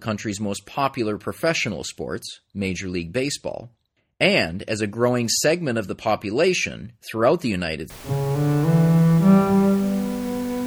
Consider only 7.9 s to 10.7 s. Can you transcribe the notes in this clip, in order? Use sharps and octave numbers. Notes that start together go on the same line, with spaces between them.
C#3
D3
E3
G3
B3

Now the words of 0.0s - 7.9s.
country's most popular professional sports, Major League Baseball. And as a growing segment of the population throughout the United